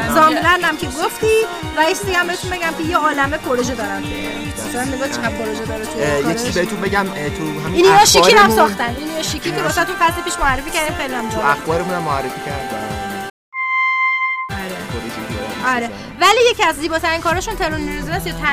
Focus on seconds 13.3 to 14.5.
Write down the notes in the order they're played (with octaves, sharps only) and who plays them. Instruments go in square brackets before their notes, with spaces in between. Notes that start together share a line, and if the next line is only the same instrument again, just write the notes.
[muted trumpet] C6